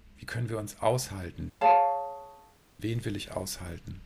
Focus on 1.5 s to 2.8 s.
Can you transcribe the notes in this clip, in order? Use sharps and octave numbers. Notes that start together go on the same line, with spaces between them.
G#4 C#5 F5 A5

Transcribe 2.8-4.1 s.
Wen will ich aushalten?